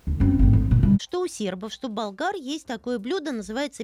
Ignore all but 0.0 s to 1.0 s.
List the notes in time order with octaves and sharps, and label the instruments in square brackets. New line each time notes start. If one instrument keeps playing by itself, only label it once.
[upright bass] D2
F#2 C4
G#1 A2
D3
A#2
D#3 G3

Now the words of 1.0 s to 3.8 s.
что у сербов, что у болгар есть такое блюдо, называется